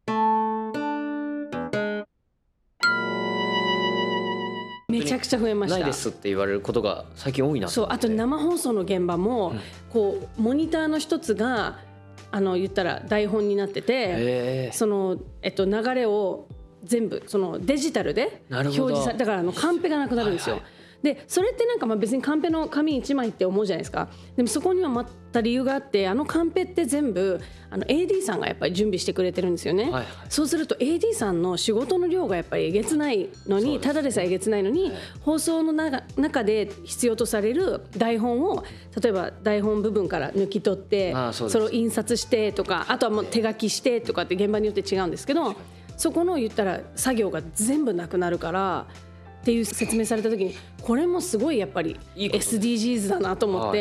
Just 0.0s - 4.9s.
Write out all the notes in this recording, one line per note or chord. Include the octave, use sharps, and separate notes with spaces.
A3
D4
E2
G#3
A#2 F#3 G#3 B5 F6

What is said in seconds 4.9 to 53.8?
めちゃくちゃ増えました。ないですって言われることが最近多いなとそう。あと生放送の現場も、こうモニターの一つがあの言ったら台本になってて、その、えっと、流れを全部そのデジタルで表示さだからあのカンペがなくなるんですよ。はいは でそれってなんかまあ別にカンペの紙1枚って思うじゃないですか。でもそこにはまた理由があってあのカンペって全部あの AD さんがやっぱり準備してくれてるんですよね、はいはい。そうすると AD さんの仕事の量がやっぱりえげつないのに、そうですただでさええげつないのに、放送の中中で必要とされる台本を 例えば台本部分から抜き取ってそれを印刷してとかあとはもう手書きしてとかって現場によって違うんですけどそこの言ったら作業が全部なくなるから。っていう説明された時にこれもすごいやっぱり SDGs だなと思って、はい。